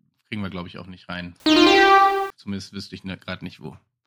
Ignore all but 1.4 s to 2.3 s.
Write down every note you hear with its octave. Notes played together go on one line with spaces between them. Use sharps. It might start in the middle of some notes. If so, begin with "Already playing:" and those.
D#4
F4
G4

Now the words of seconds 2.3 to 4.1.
Zumindest wüsste ich ne, gerade nicht wo.